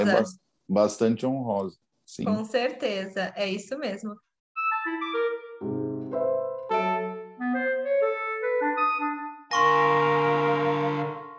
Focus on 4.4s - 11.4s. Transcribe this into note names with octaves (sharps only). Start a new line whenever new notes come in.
E6
A5
E4
D6
A#4
G#2 C3
B4 C5 E5
F#3 A4 E5 D7
B3
C5
C#5
A4
B4
D4
D#6
D4
D3 A#4 F5 G#5 C6 C#6 A#6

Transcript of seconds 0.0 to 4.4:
é, é bastante honrosa. Sim. Com certeza, é isso mesmo.